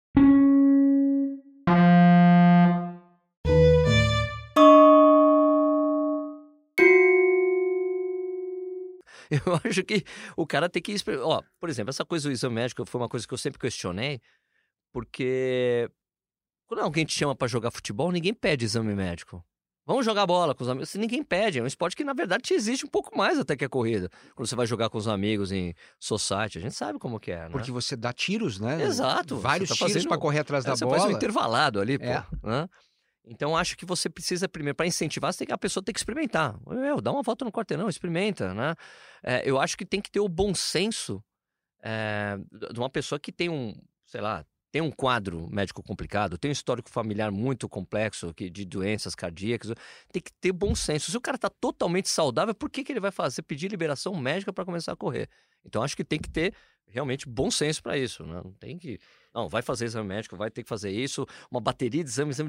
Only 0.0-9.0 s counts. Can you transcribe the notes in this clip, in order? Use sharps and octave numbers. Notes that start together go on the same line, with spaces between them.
C#4
F3
D#2 D#3 B4
D2 A2 D5
D4 D#5 C#6 D#6
F4 F#4 C#7